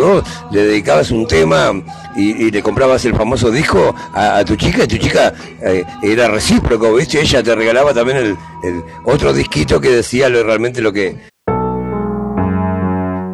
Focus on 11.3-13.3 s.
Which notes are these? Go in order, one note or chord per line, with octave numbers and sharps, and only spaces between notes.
B1 A4
G#3
F#2
F#3